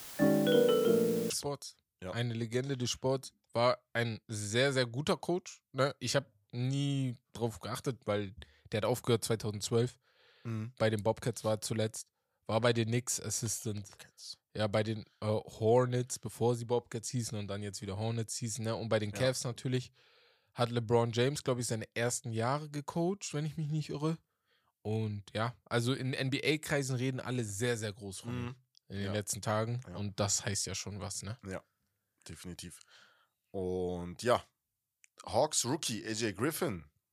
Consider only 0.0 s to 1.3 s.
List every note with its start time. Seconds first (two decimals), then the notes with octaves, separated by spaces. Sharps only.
0.19 D#3 G#3 C#4 F#4 D5
0.47 B4
0.52 F#3 B3 D4 A#4
0.69 A4
0.85 A#2 F3 A3 D4 A#4